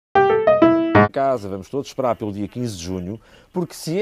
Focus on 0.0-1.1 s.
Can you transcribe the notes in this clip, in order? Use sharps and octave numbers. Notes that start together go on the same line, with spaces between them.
G4
A4
D#5
E4
G#2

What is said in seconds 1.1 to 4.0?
casa, vamos todos esperar pelo dia 15 de junho, porque se